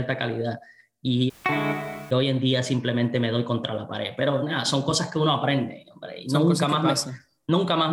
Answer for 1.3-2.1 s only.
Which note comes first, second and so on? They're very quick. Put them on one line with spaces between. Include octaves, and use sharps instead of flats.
F#4 D3 E4 G#3